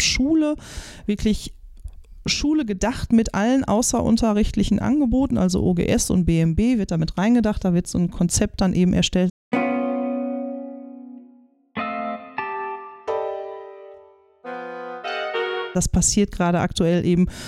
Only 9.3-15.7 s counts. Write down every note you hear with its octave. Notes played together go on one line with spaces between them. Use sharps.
B3 C#4 F4
A3 C4 D#5 F5 E6
G4 A5
G4 A4 D5 D#5 B5
F3 B3
G4 A4 D#5 F5 F#5
B2 F#4 G#4 A#4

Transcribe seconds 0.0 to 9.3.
Schule. Wirklich Schule gedacht mit allen außerunterrichtlichen Angeboten, also OGS und BMB wird damit reingedacht. Da wird so ein Konzept dann eben erstellt.